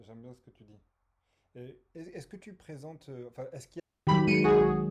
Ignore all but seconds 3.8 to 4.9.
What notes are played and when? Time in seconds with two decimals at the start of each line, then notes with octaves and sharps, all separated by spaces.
4.07 D#3 F#3 G4 B5
4.27 G#3 C#7 D#7
4.43 B1 F#4 G#4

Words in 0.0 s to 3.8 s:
j'aime bien ce que tu dis. Est-ce que tu présentes, euh, enfin, est-ce qu'il